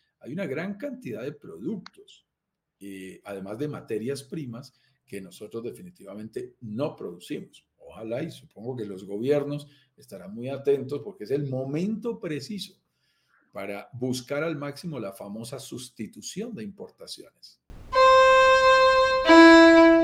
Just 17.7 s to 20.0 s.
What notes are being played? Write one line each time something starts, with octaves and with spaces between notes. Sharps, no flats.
C5
E4